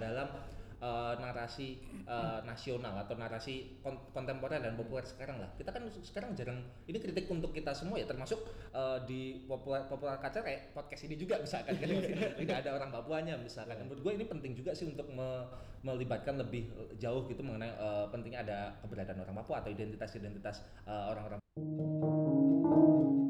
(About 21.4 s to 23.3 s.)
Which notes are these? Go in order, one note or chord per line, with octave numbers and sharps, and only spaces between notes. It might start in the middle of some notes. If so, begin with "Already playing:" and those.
D#3
D#3
D#3
C#3
E3
D4
D#3 E3 D#4
C#3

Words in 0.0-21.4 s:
Dalam eh, narasi eh, nasional atau narasi kon- kontemporer dan populer sekarang lah. Kita kan sekarang jarang ini kritik untuk kita semua ya termasuk eh, di populer populer culture kayak podcast ini juga misalkan kan tidak ada orang Papuanya misalkan. Dan Menurut gue ini penting juga sih untuk me- melibatkan lebih jauh gitu mengenai eh, pentingnya ada keberadaan orang Papua atau identitas-identitas eh, orang-orang